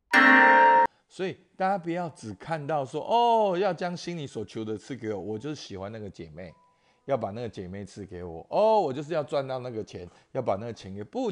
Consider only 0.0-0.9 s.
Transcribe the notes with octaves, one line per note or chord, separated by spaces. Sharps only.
A3 A#3 C4 D4 A#5